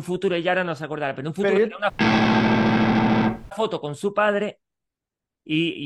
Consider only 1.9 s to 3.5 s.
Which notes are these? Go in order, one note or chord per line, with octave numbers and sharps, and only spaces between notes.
B1 A2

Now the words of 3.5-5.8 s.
foto con su padre y,